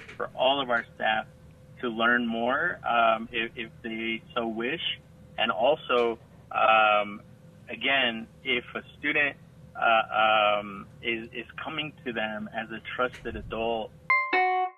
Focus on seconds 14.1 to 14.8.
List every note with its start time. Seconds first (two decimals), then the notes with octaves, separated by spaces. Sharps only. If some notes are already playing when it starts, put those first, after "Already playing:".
Already playing: C6
14.33 F#4